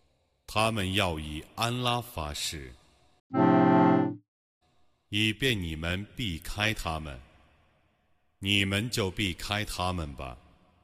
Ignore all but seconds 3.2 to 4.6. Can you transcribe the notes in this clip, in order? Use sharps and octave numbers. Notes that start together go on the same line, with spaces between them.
A2 C3 F3 A3 C4 D4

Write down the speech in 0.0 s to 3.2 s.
他们要以安拉发誓，